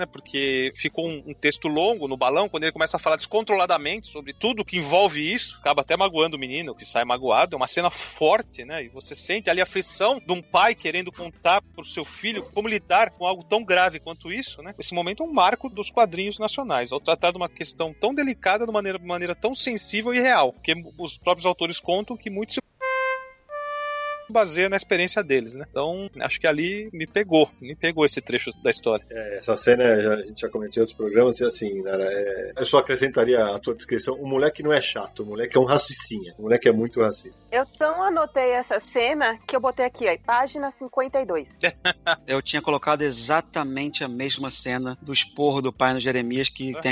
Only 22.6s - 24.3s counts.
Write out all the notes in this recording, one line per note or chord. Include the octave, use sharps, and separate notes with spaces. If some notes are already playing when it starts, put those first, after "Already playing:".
C5
D5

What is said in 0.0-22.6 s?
Porque ficou um, um texto longo no balão, quando ele começa a falar descontroladamente sobre tudo que envolve isso. Acaba até magoando o menino, que sai magoado. É uma cena forte, né? E você sente ali a aflição de um pai querendo contar pro seu filho como lidar com algo tão grave quanto isso, né? Esse momento é um marco dos quadrinhos nacionais, ao tratar de uma questão tão delicada de maneira, maneira tão sensível e real, porque os próprios autores contam que muito se